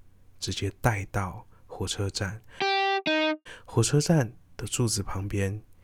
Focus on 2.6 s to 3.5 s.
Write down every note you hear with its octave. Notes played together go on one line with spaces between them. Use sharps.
G4
D#4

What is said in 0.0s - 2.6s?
直接带到火车站，